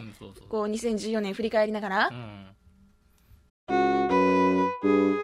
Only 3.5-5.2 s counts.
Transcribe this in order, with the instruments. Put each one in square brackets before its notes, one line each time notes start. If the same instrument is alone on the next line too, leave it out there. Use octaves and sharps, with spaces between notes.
[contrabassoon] C#2 [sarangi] F#4
[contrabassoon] F#2 [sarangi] B4
[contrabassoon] G2 [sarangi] G#4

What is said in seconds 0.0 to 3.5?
う、うん、そうそう。こう2014年振り返りながら。うん。